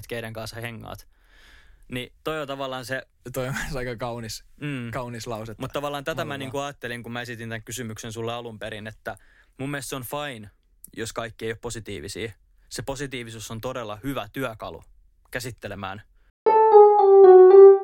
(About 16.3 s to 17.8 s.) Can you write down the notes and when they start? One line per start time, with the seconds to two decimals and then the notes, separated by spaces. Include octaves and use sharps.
16.46 A4
16.72 G#4
16.99 G4
17.24 F#4
17.50 G4